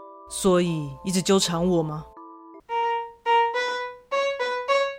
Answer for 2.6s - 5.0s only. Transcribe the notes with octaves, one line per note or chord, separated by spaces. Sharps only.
A#4
A#4
B4
C#5
B4
C#5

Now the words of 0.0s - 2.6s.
所以一直纠缠我吗